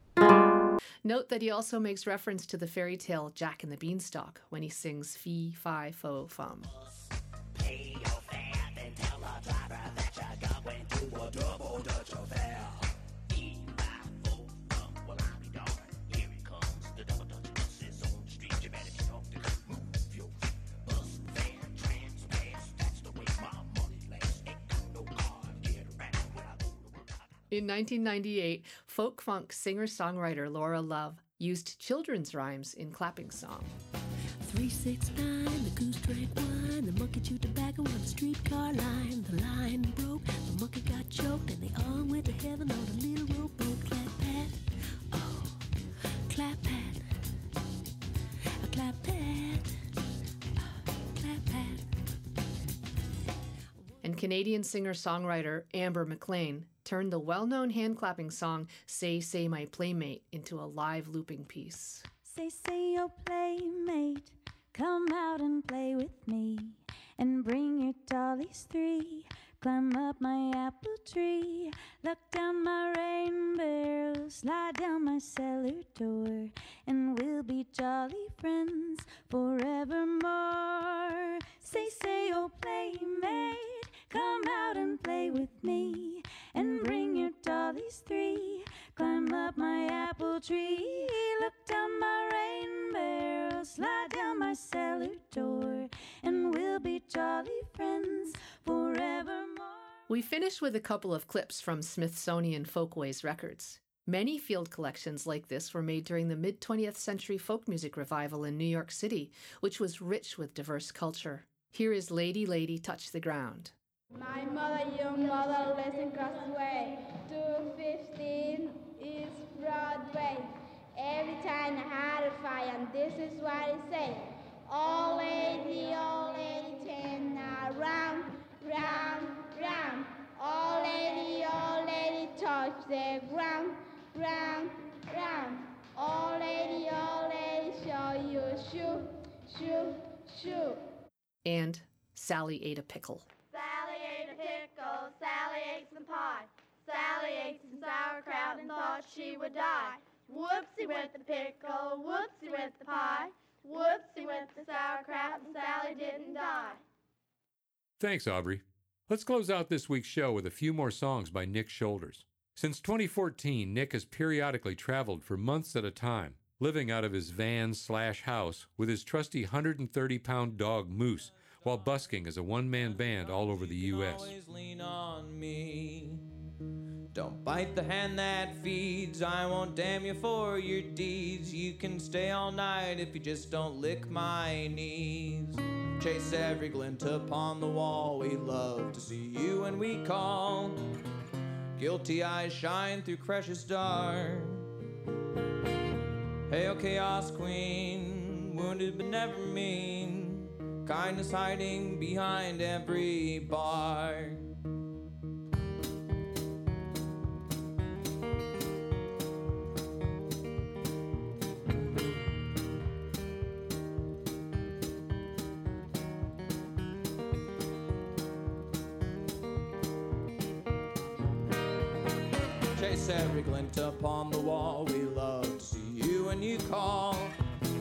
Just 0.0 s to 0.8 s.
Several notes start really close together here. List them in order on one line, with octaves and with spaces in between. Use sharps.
F4 G#3 B3 G3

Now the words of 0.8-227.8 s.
Note that he also makes reference to the fairy tale Jack and the Beanstalk when he sings Fee, Fi, Fo, Fum. Pay In 1998, folk funk singer songwriter Laura Love used children's rhymes in clapping song. Three, six, nine, the goose drank wine, the monkey chewed tobacco on the streetcar line. The line broke, the monkey got choked, and they all went to heaven on a little rowboat. Clap pat, oh, clap pat, a clap pat, oh, clap pat. And Canadian singer songwriter Amber McLean turned the well known hand clapping song Say, Say My Playmate into a live looping piece. Say, say, your playmate, come out and play with me. And bring your dollies three. Climb up my apple tree. Look down my rain barrel. Slide down my cellar door. And we'll be jolly friends forevermore. Say, say, your playmate, come out and play with me. And bring your dollies three. Climb up my apple tree. Look down my rain barrel. Slide down my cellar door. And we'll be jolly friends forevermore. We finish with a couple of clips from Smithsonian Folkways records. Many field collections like this were made during the mid 20th century folk music revival in New York City, which was rich with diverse culture. Here is Lady Lady Touch the Ground. My mother, your mother, lives across the way. 215 is Broadway. Every time I had a fire, and this is what it says. Old lady, old lady, turn around, round, round. Old lady, old lady, touch the ground, ground, ground. Old lady, old lady, show you shoe, shoe, shoe. And Sally ate a pickle. Sally ate a pickle, Sally ate some pie. Sally ate some sauerkraut and thought she would die. Whoopsie went the pickle, whoopsie went the pie. Whoopsie went the sauerkraut and Sally didn't die. Thanks, Aubrey. Let's close out this week's show with a few more songs by Nick Shoulders. Since 2014, Nick has periodically traveled for months at a time, living out of his van slash house with his trusty 130 pound dog Moose, while busking as a one man band all over the U.S. Don't bite the hand that feeds. I won't damn you for your deeds. You can stay all night if you just don't lick my knees. Chase every glint upon the wall. We love to see you when we call. Guilty eyes shine through precious dark. Hail, Chaos Queen, wounded but never mean. Kindness hiding behind every bar. Every glint upon the wall. We love to see you when you call.